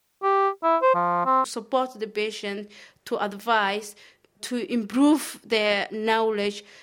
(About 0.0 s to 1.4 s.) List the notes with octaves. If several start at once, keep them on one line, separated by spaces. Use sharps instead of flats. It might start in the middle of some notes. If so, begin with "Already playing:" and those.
G4
E4
C5
F3
C4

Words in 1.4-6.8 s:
support the patient, to advise, to improve their knowledge,